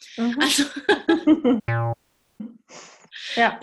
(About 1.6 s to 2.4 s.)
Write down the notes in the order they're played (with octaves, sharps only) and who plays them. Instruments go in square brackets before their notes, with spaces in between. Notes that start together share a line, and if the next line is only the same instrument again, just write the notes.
[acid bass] A#2